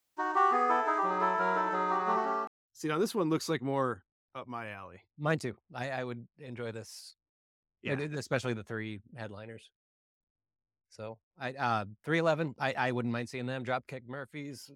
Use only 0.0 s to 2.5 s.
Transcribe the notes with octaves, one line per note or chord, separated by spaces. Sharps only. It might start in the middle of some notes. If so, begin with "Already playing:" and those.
D#4 F#4
F#4 G4
B3 G#4
E4 A4
D#4 G#4
G4
F#3
G#4
E4 A4
F#3 A#4
D#4 A4
F#3 G#4
F#4 G4
G#4
A3 G4
F#4
C#4 G4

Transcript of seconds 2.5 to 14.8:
See now this one looks like more up my alley. mine too. I, I would enjoy this, Yeah. especially the three headliners. So I uh three eleven. I I wouldn't mind seeing them. Dropkick Murphys.